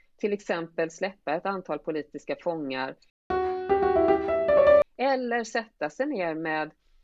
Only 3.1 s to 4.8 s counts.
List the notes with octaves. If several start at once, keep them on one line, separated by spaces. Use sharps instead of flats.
F#4
G4
F#4
E4
G4
E5
D5
C#5
D5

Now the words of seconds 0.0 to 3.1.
till exempel släppa ett antal politiska fångar